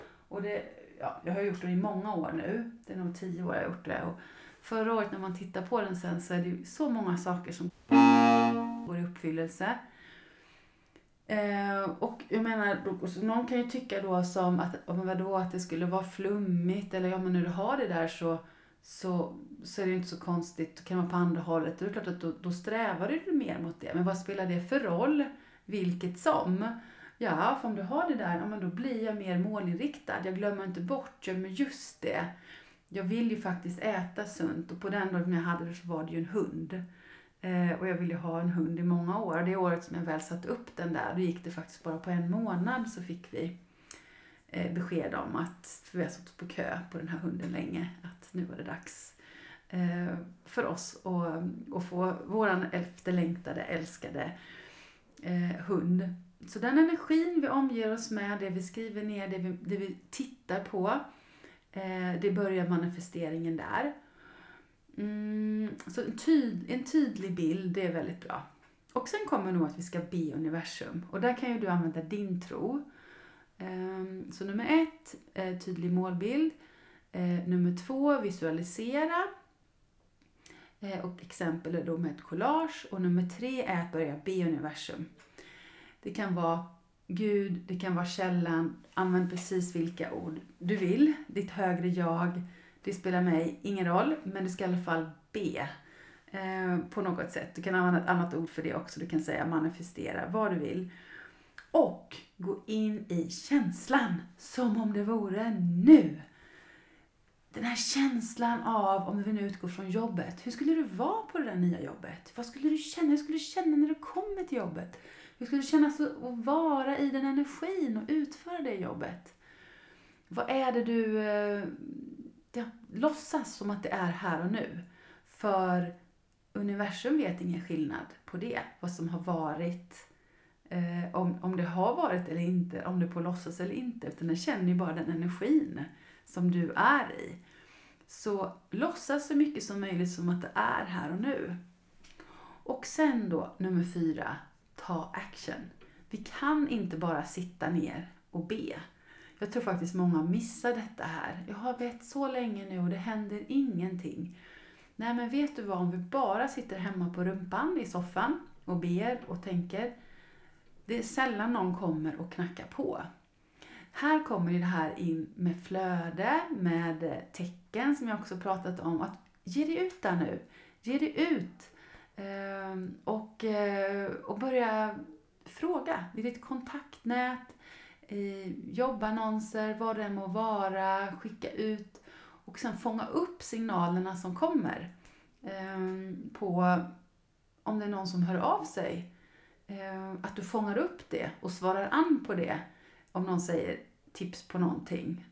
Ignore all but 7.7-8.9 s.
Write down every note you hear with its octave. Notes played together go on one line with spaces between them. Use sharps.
A#2 A#3 C#4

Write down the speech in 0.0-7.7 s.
Och det, ja, jag har gjort det i många år nu. Det är nog tio år jag har gjort det. Och förra året när man tittar på den sen så är det så många saker som